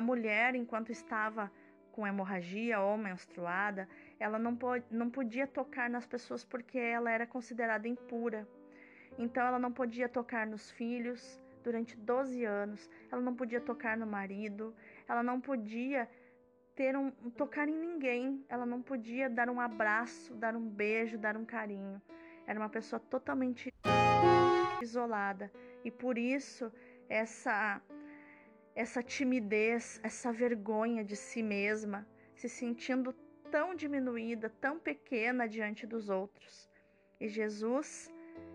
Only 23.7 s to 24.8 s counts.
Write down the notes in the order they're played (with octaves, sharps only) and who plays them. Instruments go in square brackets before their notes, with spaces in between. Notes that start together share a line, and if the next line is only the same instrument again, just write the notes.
[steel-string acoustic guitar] F2 A#2 [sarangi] G#4 [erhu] D#5
[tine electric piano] F4 [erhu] F#4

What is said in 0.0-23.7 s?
mulher, enquanto estava com hemorragia ou menstruada, ela não, pode, não podia tocar nas pessoas porque ela era considerada impura. Então ela não podia tocar nos filhos durante 12 anos, ela não podia tocar no marido, ela não podia ter um tocar em ninguém, ela não podia dar um abraço, dar um beijo, dar um carinho. Era uma pessoa totalmente